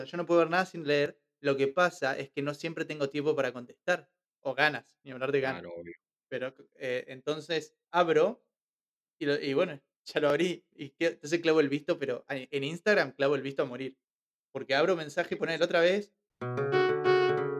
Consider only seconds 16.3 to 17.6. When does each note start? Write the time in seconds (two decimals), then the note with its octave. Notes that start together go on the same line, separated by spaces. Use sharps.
16.41 B2
16.57 C#3
16.73 D3 F#4
16.89 D3
17.05 C#3 F#4
17.29 D3
17.37 C#3